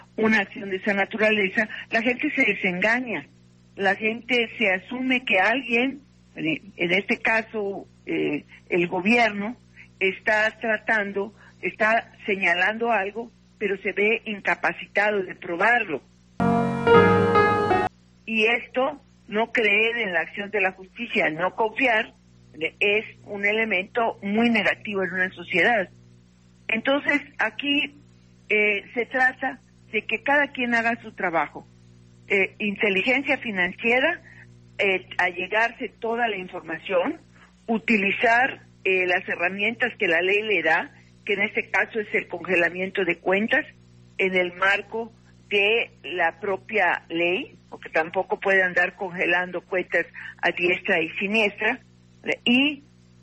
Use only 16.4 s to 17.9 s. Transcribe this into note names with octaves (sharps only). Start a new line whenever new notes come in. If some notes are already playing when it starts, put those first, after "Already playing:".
Already playing: F#2 C#3 F#3 A#3
A#4
G#2 F#3 G#4
G#4
F#4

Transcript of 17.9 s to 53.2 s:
Y esto, no creer en la acción de la justicia, no confiar, es un elemento muy negativo en una sociedad. Entonces, aquí eh, se trata de que cada quien haga su trabajo. Eh, inteligencia financiera, eh, allegarse toda la información, utilizar las herramientas que la ley le da, que en este caso es el congelamiento de cuentas, en el marco de la propia ley, porque tampoco puede andar congelando cuentas a diestra y siniestra, y